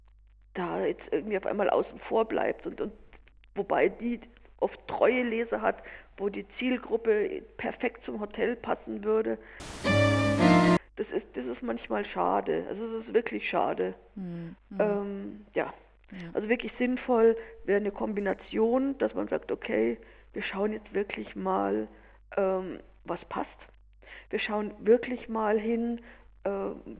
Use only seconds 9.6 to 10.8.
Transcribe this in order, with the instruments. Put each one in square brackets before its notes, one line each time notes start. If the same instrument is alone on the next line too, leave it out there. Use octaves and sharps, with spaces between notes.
[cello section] G#2 C#4 D5
F3 A#3 D4 D#4 F4 E5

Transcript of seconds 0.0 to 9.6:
da jetzt irgendwie auf einmal außen vor bleibt. Und, und wobei die oft treue Leser hat, wo die Zielgruppe perfekt zum Hotel passen würde.